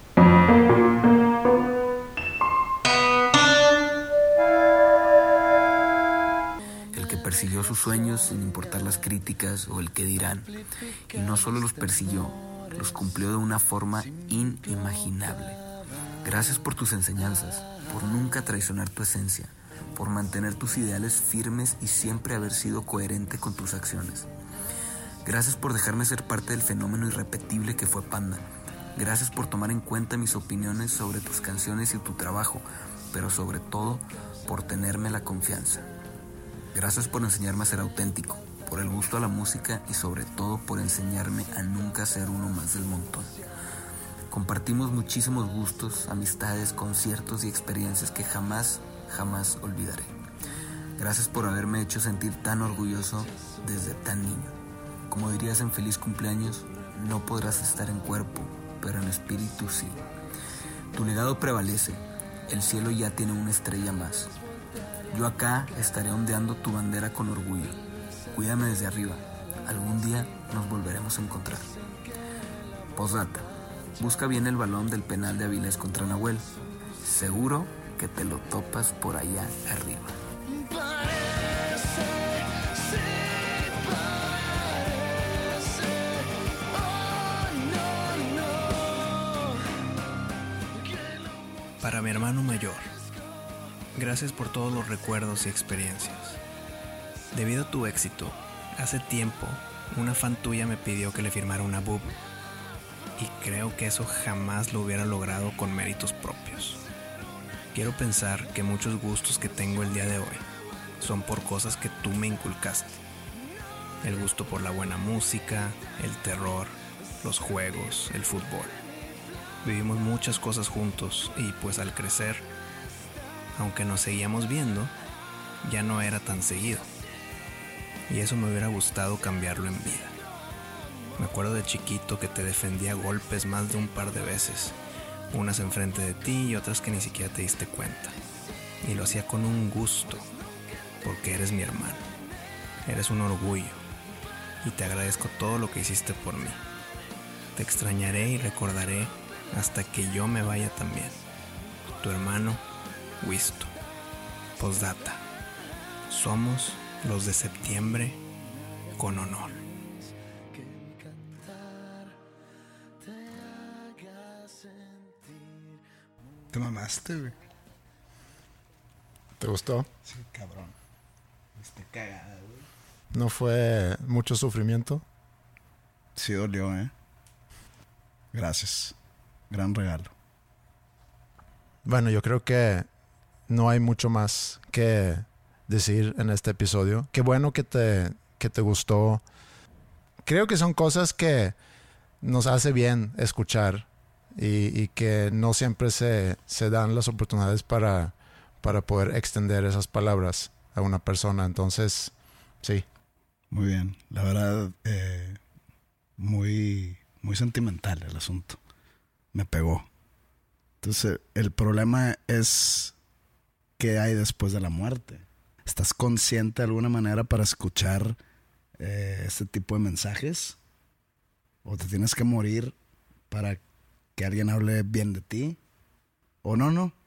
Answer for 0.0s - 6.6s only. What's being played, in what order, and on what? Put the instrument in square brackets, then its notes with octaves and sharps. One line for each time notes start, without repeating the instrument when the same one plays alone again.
[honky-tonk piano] F2
A#3
A#2
A#3
B3
E7
C6
[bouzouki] B3
D4
[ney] D5
[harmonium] E4 F5 G#5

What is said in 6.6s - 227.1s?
El que persiguió sus sueños sin importar las críticas o el que dirán. Y no solo los persiguió, los cumplió de una forma inimaginable. Gracias por tus enseñanzas, por nunca traicionar tu esencia por mantener tus ideales firmes y siempre haber sido coherente con tus acciones. Gracias por dejarme ser parte del fenómeno irrepetible que fue Panda. Gracias por tomar en cuenta mis opiniones sobre tus canciones y tu trabajo, pero sobre todo por tenerme la confianza. Gracias por enseñarme a ser auténtico, por el gusto a la música y sobre todo por enseñarme a nunca ser uno más del montón. Compartimos muchísimos gustos, amistades, conciertos y experiencias que jamás jamás olvidaré. Gracias por haberme hecho sentir tan orgulloso desde tan niño. Como dirías en feliz cumpleaños, no podrás estar en cuerpo, pero en espíritu sí. Tu legado prevalece, el cielo ya tiene una estrella más. Yo acá estaré ondeando tu bandera con orgullo. Cuídame desde arriba, algún día nos volveremos a encontrar. Posdata, busca bien el balón del penal de Avilés contra Nahuel. Seguro que te lo topas por allá arriba. Para mi hermano mayor, gracias por todos los recuerdos y experiencias. Debido a tu éxito, hace tiempo una fan tuya me pidió que le firmara una boob y creo que eso jamás lo hubiera logrado con méritos propios. Quiero pensar que muchos gustos que tengo el día de hoy son por cosas que tú me inculcaste. El gusto por la buena música, el terror, los juegos, el fútbol. Vivimos muchas cosas juntos y pues al crecer, aunque nos seguíamos viendo, ya no era tan seguido. Y eso me hubiera gustado cambiarlo en vida. Me acuerdo de chiquito que te defendía golpes más de un par de veces, unas enfrente de ti y otras que ni siquiera te diste cuenta. Y lo hacía con un gusto, porque eres mi hermano. Eres un orgullo y te agradezco todo lo que hiciste por mí. Te extrañaré y recordaré hasta que yo me vaya también. Tu hermano, Wisto. Postdata. Somos los de septiembre con honor. Te mamaste, güey. ¿Te gustó? Sí, cabrón. Está cagada, güey. ¿No fue mucho sufrimiento? Sí dolió, ¿eh? Gracias. Gran regalo. Bueno, yo creo que no hay mucho más que decir en este episodio. Qué bueno que te, que te gustó. Creo que son cosas que nos hace bien escuchar y, que no siempre se, se dan las oportunidades para, para poder extender esas palabras a una persona. Entonces, sí. Muy bien. La verdad, eh, muy, muy sentimental el asunto. Me pegó. Entonces, el problema es qué hay después de la muerte. ¿Estás consciente de alguna manera para escuchar eh, este tipo de mensajes? ¿O te tienes que morir para que alguien hable bien de ti? ¿O no, no?